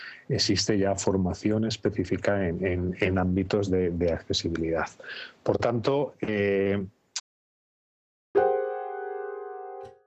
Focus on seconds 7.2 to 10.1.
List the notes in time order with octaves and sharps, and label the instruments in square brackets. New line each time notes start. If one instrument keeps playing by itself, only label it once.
[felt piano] G4 G#4 A#4 C5 F#5 G5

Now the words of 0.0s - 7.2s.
existe ya formación específica en, ámbitos de, accesibilidad. Por tanto, eh,